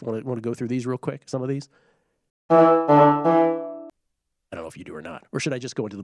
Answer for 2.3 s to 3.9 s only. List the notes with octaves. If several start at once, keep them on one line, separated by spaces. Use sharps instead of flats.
E3
D3
E3